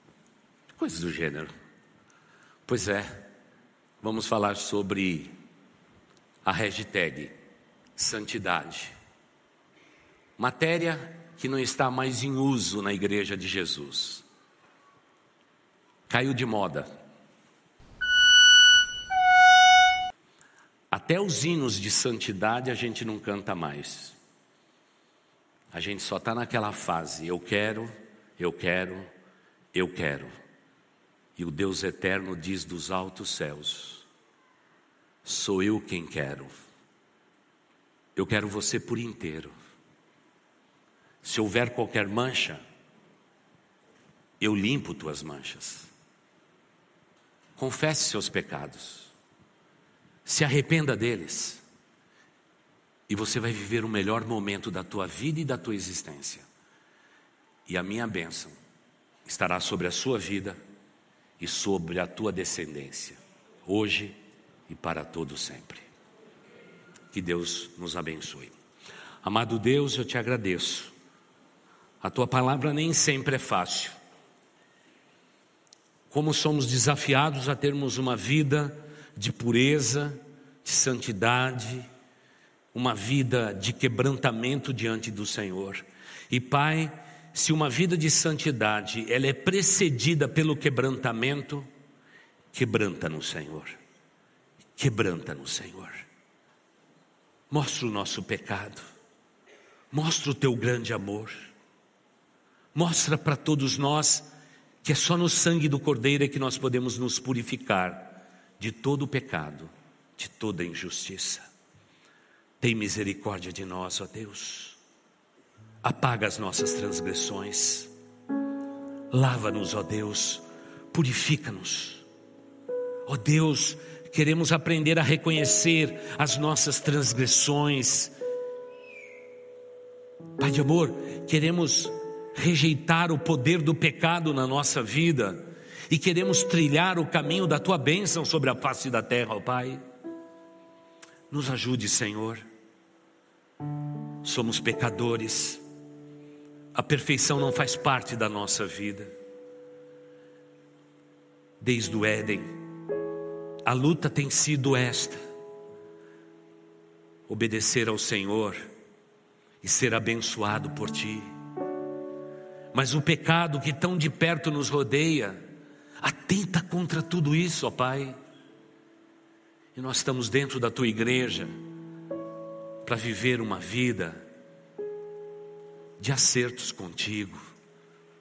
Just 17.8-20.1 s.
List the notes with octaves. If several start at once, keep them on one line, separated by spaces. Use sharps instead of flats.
F#6
F#5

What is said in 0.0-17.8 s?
coisas do gênero. Pois é, vamos falar sobre a hashtag santidade. Matéria que não está mais em uso na igreja de Jesus. Caiu de moda.